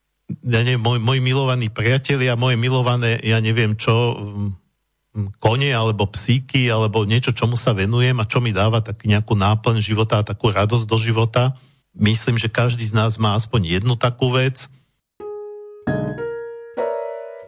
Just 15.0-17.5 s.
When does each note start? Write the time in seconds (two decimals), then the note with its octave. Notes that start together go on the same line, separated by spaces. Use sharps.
15.20 G#4
15.87 B1 D3 G#3 D#5 G#6
16.18 A#4
16.77 A#4 B4 C#5 D5 E5 A#5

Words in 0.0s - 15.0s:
Ja neviem, môj, môj milovaní priatelia, moje milované, ja neviem čo, kone alebo psíky, alebo niečo, čomu sa venujem a čo mi dáva tak nejakú náplň života a takú radosť do života. Myslím, že každý z nás má aspoň jednu takú vec,